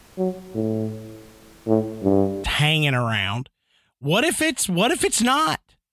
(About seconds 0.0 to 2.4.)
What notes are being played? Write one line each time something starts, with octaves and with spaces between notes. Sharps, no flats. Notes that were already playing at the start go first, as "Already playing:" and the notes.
F#3
A2
A2
G2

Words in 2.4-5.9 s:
hanging around. What if it's what if it's not?